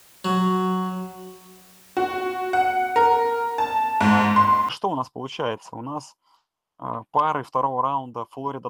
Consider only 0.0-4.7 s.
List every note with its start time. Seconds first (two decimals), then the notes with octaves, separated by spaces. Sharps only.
0.25 F#3
1.97 F#4
2.53 F#5
2.96 A#4
3.58 A5
4.01 G#2
4.36 C6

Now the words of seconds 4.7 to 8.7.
что у нас получается? У нас э, пары второго раунда Флорида